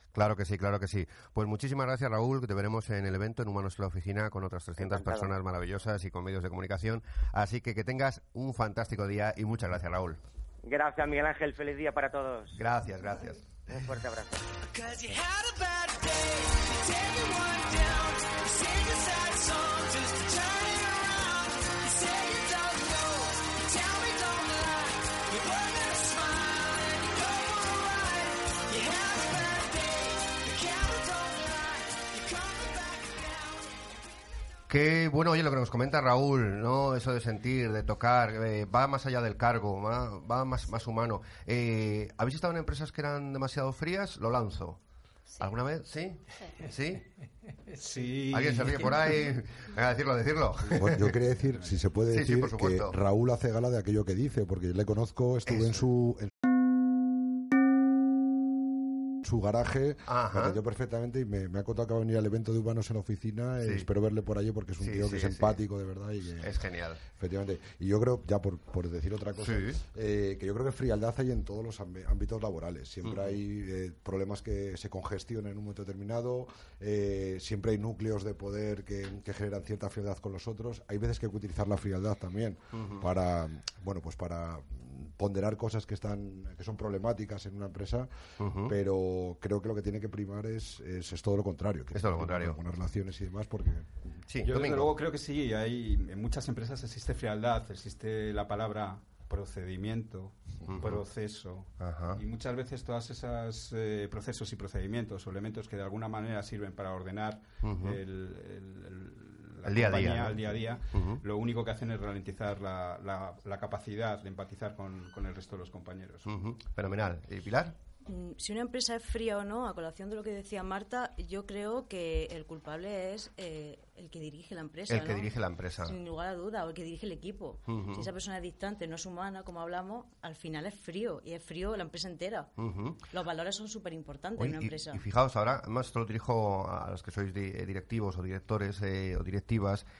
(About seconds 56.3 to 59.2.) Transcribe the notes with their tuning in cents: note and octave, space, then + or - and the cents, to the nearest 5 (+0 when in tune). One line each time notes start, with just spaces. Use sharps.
C4 -45
C4 +40